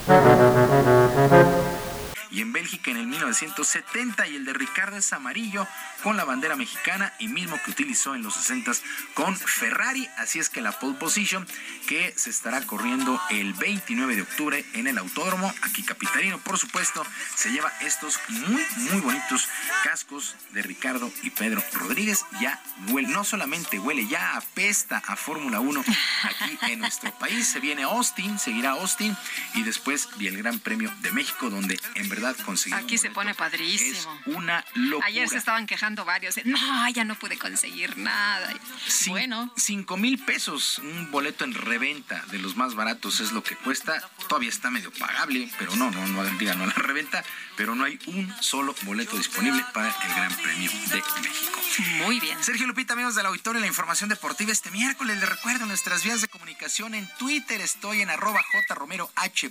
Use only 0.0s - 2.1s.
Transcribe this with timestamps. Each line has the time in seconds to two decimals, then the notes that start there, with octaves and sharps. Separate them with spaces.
0.08 D3 F#3
0.18 C#3
0.23 B2 D3
0.38 B2
0.54 B2
0.70 C#3
0.84 B2
1.15 C#3
1.30 C#3 F3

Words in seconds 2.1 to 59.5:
y en Bélgica en el 1970. Y el de Ricardo es amarillo con la bandera mexicana y mismo que utilizó en los 60 con Ferrari. Así es que la pole position que se estará corriendo el 29 de octubre en el autódromo. Aquí Capitalino, por supuesto, se lleva estos muy, muy bonitos cascos de Ricardo y Pedro Rodríguez. Ya huele, no solamente huele, ya apesta a Fórmula 1 aquí en nuestro país. Se viene Austin, seguirá Austin y después vi el Gran Premio de México, donde en verdad conseguimos. Aquí se pone padrísimo. Es una locura. Ayer se estaban quejando varios. No, ya no pude conseguir nada. bueno. Cinco mil pesos un boleto en reventa de los más baratos es lo que cuesta. Todavía está medio pagable, pero no, no, no digan no la reventa. Pero no hay un solo boleto disponible para el Gran Premio de México. Muy bien. Sergio Lupita, amigos del auditorio, la información deportiva este miércoles. Les recuerdo nuestras vías de comunicación en Twitter. Estoy en arroba jromerohb,